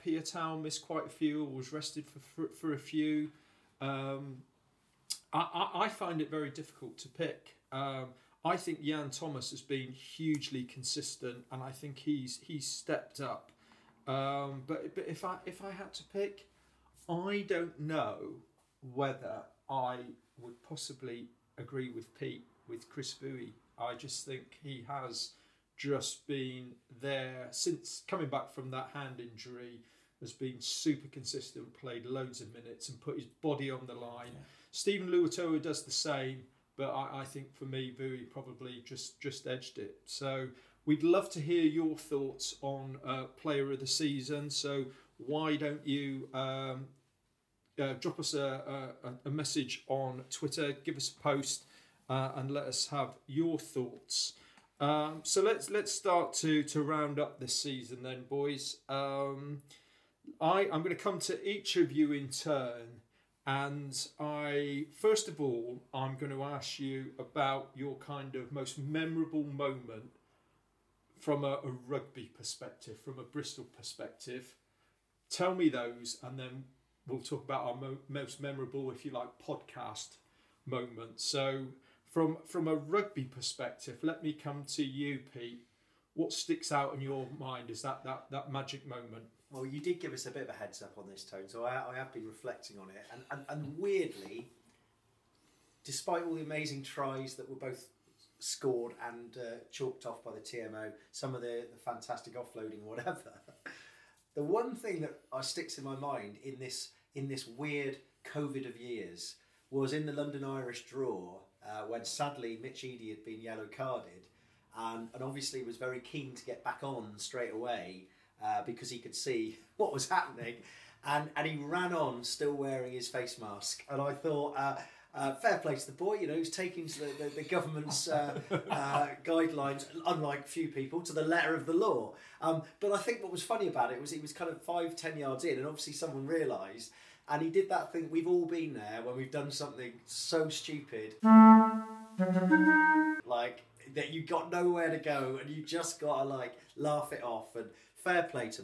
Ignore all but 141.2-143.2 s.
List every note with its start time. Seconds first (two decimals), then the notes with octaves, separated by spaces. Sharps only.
141.23 A3
142.18 F#3
142.33 F#3
142.50 D#4
142.65 D#4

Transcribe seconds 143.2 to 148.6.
like that you got nowhere to go, and you just got to like laugh it off. And fair play to